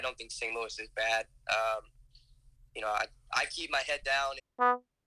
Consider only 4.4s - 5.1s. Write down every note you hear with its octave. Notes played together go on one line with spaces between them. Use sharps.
B3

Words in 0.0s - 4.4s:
don't think St. Louis is bad. Um, you know, I, I keep my head down